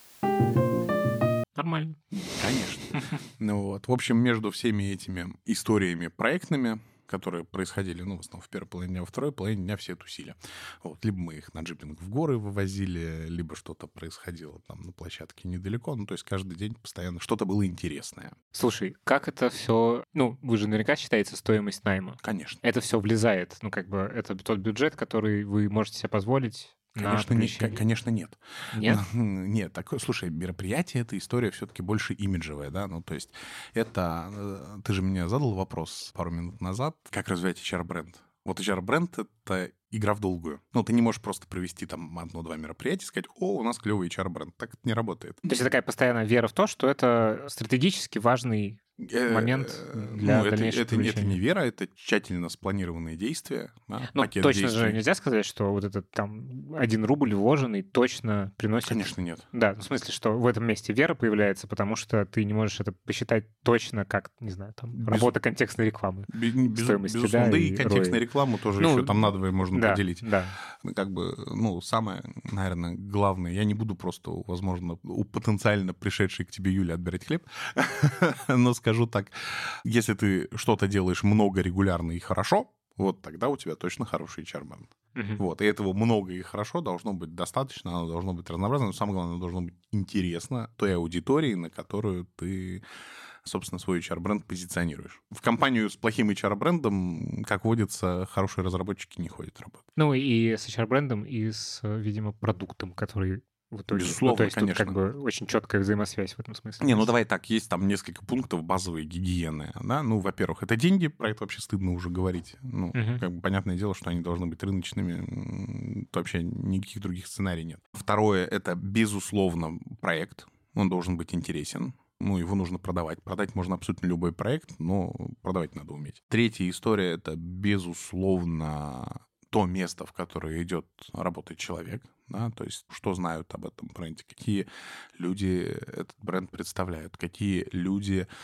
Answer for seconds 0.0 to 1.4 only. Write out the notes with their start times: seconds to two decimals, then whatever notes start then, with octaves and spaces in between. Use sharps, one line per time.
0.23 G#3 G4
0.40 A#2
0.55 A#2 C5
0.72 F3
0.89 G#3 D5
1.04 A#2
1.21 A#2 D#5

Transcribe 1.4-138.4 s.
Нормально. Конечно. Ну вот. В общем, между всеми этими историями проектными, которые происходили, ну, в основном в первой половине дня, во второй половине дня все тусили. Вот. Либо мы их на джипинг в горы вывозили, либо что-то происходило там на площадке недалеко. Ну, то есть каждый день постоянно что-то было интересное. Слушай, как это все... Ну, вы же наверняка считаете стоимость найма. Конечно. Это все влезает. Ну, как бы, это тот бюджет, который вы можете себе позволить Конечно, не- помещение. конечно, нет. Нет? Нет, такое, слушай, мероприятие, это история все-таки больше имиджевая, да, ну, то есть это, э, ты же мне задал вопрос пару минут назад, как развивать HR-бренд. Вот HR-бренд— это игра в долгую. Ну, ты не можешь просто провести там одно-два мероприятия и сказать, о, у нас клевый HR-бренд. Так это не работает. То есть такая постоянная вера в то, что это стратегически важный момент э, для ну, это, это, это не вера, это тщательно спланированные действия. да, Ну, пакет точно действий. же нельзя сказать, что вот этот там один рубль вложенный точно приносит... Конечно, нет. Да, ну, в смысле, что в этом месте вера появляется, потому что ты не можешь это посчитать точно, как, не знаю, там, Без- работа контекстной рекламы. Без- без- Стоимости, безусловно. да, Да, и и контекстную ROI. рекламу тоже Ну, еще там надвое можно да, поделить. да. Ну, как бы, ну, самое, наверное, главное, я не буду просто, возможно, у потенциально пришедшей к тебе Юли отбирать хлеб, но скажу так, если ты что-то делаешь много, регулярно и хорошо, вот тогда у тебя точно хороший HR-бренд. Мгм. Вот, и этого много и хорошо должно быть достаточно, оно должно быть разнообразно, но самое главное, оно должно быть интересно той аудитории, на которую ты, собственно, свой HR-бренд позиционируешь. В компанию с плохим HR-брендом, как водится, хорошие разработчики не ходят работать. Ну и с HR-брендом, и с, видимо, продуктом, который в итоге... Безусловно, ну, то есть тут конечно. как бы очень четкая взаимосвязь в этом смысле. Не, ну давай так, есть там несколько пунктов базовой гигиены, да, ну, во-первых, это деньги, про это вообще стыдно уже говорить, ну, Мгм. как бы понятное дело, что они должны быть рыночными, то вообще никаких других сценариев нет. Второе, это, безусловно, проект, он должен быть интересен, ну, его нужно продавать. Продать можно абсолютно любой проект, но продавать надо уметь. Третья история— это, безусловно, то место, в которое идет работать человек, да, то есть что знают об этом бренде, какие люди этот бренд представляют, какие люди